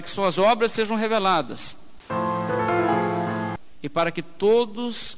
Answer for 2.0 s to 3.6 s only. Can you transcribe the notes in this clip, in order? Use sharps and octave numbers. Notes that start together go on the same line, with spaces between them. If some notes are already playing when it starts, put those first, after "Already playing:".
A2 F3 C5
A2 F3 B4
A4
F4
E4
A2 F3 G#4
A2 F3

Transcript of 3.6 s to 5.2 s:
e para que todos